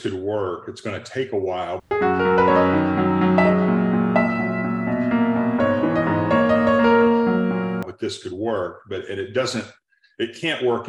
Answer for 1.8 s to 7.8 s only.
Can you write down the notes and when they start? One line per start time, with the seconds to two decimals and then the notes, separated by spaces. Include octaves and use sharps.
1.91 G#4
2.01 F#2 F#4
2.19 A#4
2.25 F#2
2.38 B4
2.48 F#2 C#5
2.55 D#5
2.73 D#3
2.97 F#3
3.21 F#3
3.38 E5
3.45 G#3 D#5
3.68 A#2
3.93 A#2
4.16 A#2 E5
4.40 F#3
4.64 A#2
4.87 B2
5.11 A#3
5.36 B2
5.59 G#2 C#5
5.83 E3
5.95 D#5
6.07 G#2
6.31 A#3 C#5
6.49 D#5
6.55 A#3
6.67 C#5
6.79 A#3
6.84 A#4
7.02 A#3
7.27 F#3
7.51 A#2